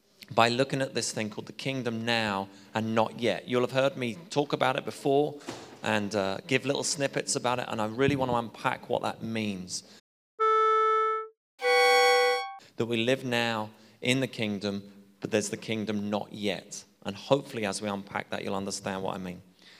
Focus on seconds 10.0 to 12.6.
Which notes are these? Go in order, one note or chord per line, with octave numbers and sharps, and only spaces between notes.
A4
B4 G5 C#6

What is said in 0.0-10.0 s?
by looking at this thing called the kingdom now and not yet. You'll have heard me talk about it before and uh, give little snippets about it, and I really want to unpack what that means